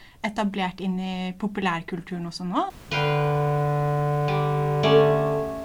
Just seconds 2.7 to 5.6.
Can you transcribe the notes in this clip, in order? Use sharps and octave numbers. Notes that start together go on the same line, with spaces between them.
D3 B4 F5 G5
G3
A3 C#4 D5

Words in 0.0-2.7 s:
etablert inn i populærkulturen også nå.